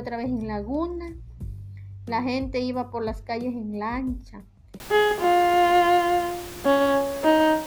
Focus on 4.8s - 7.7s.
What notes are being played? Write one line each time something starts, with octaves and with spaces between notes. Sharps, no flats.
G#4
F4
C#4
D#4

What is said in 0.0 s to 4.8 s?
otra vez en laguna. La gente iba por las calles en lancha.